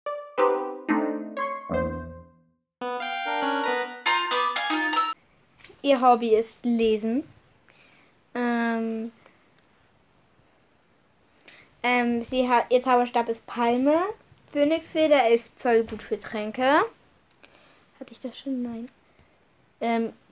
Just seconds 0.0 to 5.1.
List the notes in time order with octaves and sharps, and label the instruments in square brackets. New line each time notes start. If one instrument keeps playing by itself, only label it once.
[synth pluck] D5
B3 C4 D#4 G4 B4
A3 C4 D4 D#4
C#5 C6 C#6
A#1 E2 C5
[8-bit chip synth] B3
F5 G5
[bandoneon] D4 A#4
[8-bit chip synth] C#4 F#6
B3 B4 A#5
[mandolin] F4 A#5 G6
B3 B5 D6
F5 G#5
D#4 F4
A#5 E6